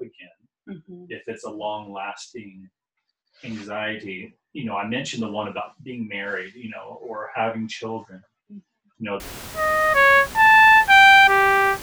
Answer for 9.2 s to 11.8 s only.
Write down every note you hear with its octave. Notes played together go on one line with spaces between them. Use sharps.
D#5
C#5
A5
G5
G4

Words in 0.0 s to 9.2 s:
again Mhm. if it's a long lasting anxiety you know i mentioned the one about being married you know or having children you know